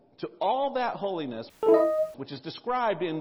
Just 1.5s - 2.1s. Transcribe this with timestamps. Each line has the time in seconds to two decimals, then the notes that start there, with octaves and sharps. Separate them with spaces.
1.63 A4
1.68 E4
1.74 D#5